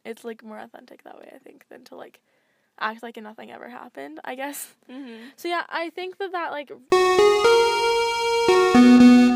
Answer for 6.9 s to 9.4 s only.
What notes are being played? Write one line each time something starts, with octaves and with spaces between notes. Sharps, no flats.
F#4
G#4
A#4
F#4
B3
B3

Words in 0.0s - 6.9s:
It's like more authentic that way, I think, than to like act like nothing ever happened, I guess. hmm So yeah, I think that that like